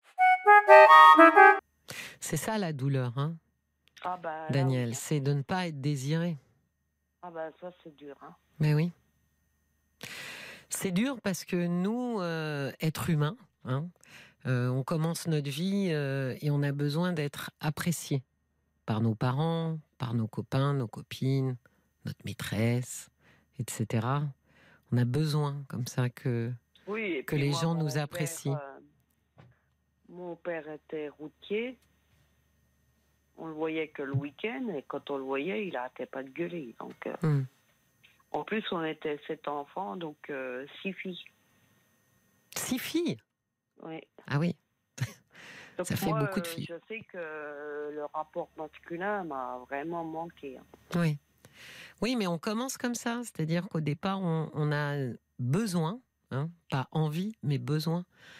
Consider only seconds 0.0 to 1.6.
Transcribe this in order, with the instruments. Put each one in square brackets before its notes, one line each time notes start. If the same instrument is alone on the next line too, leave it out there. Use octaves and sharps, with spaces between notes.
[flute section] F#5
G#4
G4 D#5 A5
A#5 C#6 D#6
D#4 E4
G4 G#4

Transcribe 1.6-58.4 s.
C'est ça la douleur, hein, Ah bah, Daniel, oui. c'est de ne pas être désiré. Ah bah ça c'est dur. Hein. Mais oui. C'est dur parce que nous, euh, êtres humains, hein, euh, on commence notre vie euh, et on a besoin d'être apprécié par nos parents, par nos copains, nos copines, notre maîtresse, etc. On a besoin comme ça que Oui, Que les gens nous apprécient. euh, mon père était routier. On le voyait que le week-end et quand on le voyait, il arrêtait pas de gueuler. Donc, euh, Hmm. en plus, on était sept enfants, donc euh, six filles. six filles? Oui. Ah oui. Donc Ça fait beaucoup de euh, filles. Je sais que le rapport masculin m'a vraiment manqué. hein. Oui. Oui, mais on commence comme ça, c'est-à-dire qu'au départ, on, on a besoin, hein, pas envie, mais besoin